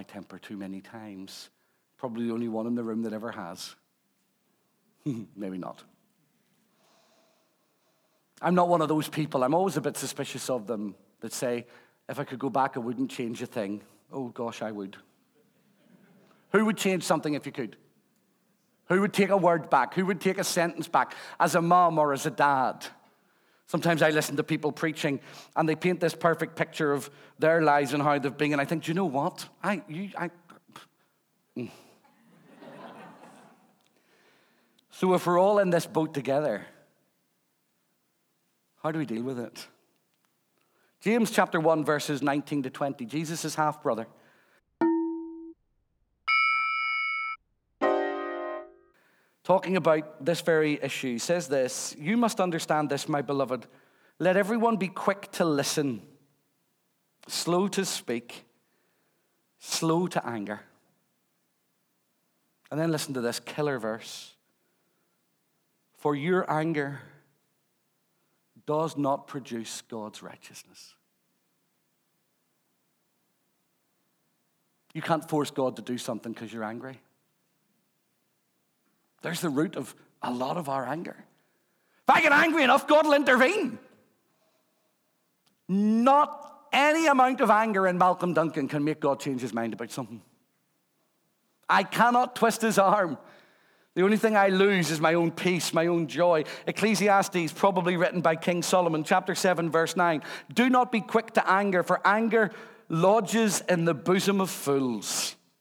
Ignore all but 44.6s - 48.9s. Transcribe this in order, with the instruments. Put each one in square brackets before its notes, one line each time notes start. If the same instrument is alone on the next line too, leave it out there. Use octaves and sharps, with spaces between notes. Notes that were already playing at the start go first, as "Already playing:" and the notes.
[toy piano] E4
[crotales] E6 C#7 D7
[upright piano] D4 F4 G4 C5 D#5 F#5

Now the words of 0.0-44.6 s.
temper too many times. Probably the only one in the room that ever has. Maybe not. I'm not one of those people. I'm always a bit suspicious of them that say, if I could go back, I wouldn't change a thing. Oh, gosh, I would. Who would change something if you could? Who would take a word back? Who would take a sentence back as a mom or as a dad? Sometimes I listen to people preaching and they paint this perfect picture of their lives and how they've been, and I think, do you know what? I, you, I. Mm. so if we're all in this boat together, how do we deal with it? James chapter 1, verses 19 to 20, Jesus' half brother,